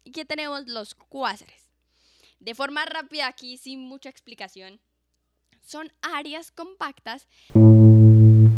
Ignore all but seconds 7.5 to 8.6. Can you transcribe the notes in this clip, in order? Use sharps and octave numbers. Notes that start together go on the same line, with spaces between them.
A2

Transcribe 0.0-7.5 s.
Y que tenemos los cuásares. De forma rápida aquí, sin mucha explicación, son áreas compactas